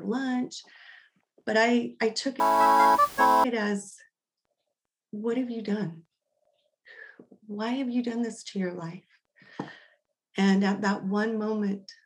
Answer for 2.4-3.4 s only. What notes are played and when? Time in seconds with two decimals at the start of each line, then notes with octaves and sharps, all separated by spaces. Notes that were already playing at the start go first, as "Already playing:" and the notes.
Already playing: A3 C#4 E4
2.60 E5
2.79 F5
2.98 D5
3.18 A3 C4 E4 C#5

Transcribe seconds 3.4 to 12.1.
it as, what have you done? Why have you done this to your life? And at that one moment,